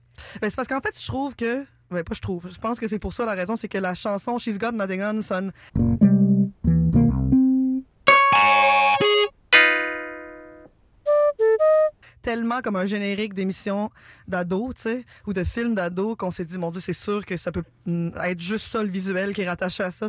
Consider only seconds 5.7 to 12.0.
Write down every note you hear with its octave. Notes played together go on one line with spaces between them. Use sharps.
F#1 A#2
C3 G3 G#3
D#2 E3
C2 B2 D#3 A#3
C2
C4
C#5
G#5 A#5
G#4
D#4 F4 B4
D5
A4
D#5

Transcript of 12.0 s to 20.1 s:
tellement comme un générique d'émission d'ado, tu sais, ou de film d'ado qu'on s'est dit, mon Dieu, c'est sûr que ça peut mm, être juste ça le visuel qui est rattaché à ça.